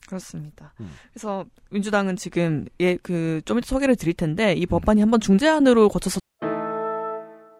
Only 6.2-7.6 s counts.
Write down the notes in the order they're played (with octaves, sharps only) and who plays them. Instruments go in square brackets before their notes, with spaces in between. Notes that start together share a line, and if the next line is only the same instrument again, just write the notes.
[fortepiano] E3 A3 D#4 [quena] A4 [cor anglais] E5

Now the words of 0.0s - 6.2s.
그렇습니다. 음. 그래서 민주당은 지금 예 그 좀 이따 소개를 드릴 텐데 이 법안이 한번 중재안으로 거쳐서